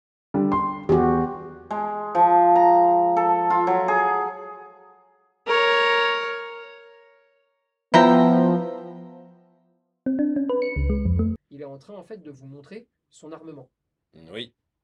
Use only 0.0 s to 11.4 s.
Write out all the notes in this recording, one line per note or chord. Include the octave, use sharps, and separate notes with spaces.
D3 G3
C6
E2 F#4 G4
G#3
F3
A#5
A4
F4
F#3
G#4
A#4 C#5
F3 B3 E4 G5 A#5
C4
D4
C#4
B4
C#7
C#2
G#3
F2
A3